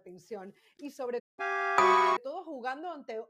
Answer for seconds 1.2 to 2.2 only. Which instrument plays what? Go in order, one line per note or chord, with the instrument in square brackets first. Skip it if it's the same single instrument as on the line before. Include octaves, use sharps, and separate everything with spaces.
[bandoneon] G4 F5 G#5
[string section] F#4 E5 C#6 [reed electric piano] B5 [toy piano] D#6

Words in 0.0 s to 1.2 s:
atención y sobre